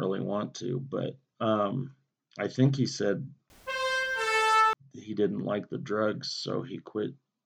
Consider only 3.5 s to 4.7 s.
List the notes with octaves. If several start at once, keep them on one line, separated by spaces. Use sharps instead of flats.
C5
A4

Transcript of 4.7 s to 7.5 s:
he didn't like the drugs so he quit